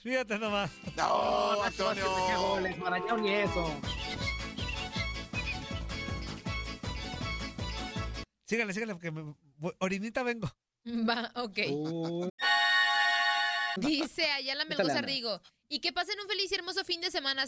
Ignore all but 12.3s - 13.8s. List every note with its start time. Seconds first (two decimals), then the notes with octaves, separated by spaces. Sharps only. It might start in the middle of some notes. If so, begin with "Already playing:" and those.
12.41 F5 G#5 C#6 F#6 A6 A#6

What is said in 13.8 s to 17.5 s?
Dice Ayala Melgoza. Rigo. Y que pasen un feliz y hermoso fin de semana.